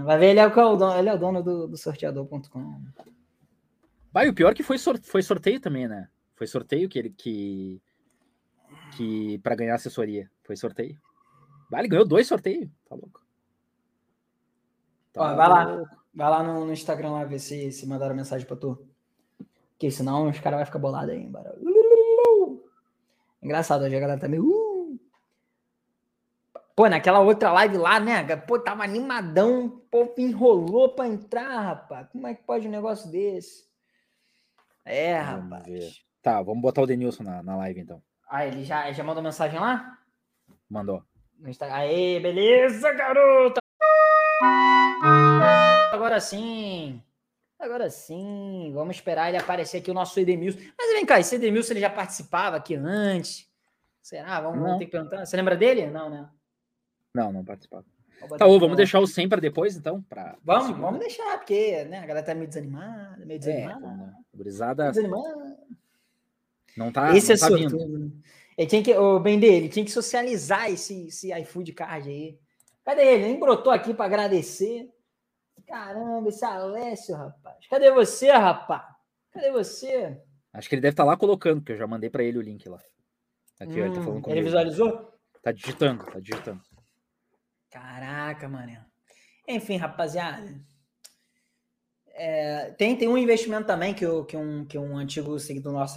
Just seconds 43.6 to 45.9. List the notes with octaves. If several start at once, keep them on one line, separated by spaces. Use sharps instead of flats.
D#5 D#6
C4 F#4 B5
D3 D#4 D#6
F3 B3 D#5